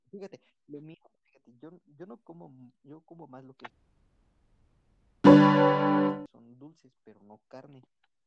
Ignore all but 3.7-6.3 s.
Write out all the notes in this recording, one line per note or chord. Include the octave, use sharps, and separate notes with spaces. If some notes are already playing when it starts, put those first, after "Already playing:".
D3 G3 D4 B4 C#5